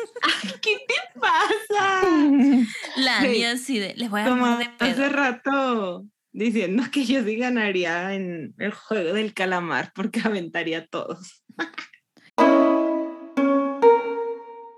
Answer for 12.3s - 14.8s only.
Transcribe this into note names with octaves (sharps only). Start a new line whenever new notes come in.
C#4 E4 D#5 B5
C#4
A#4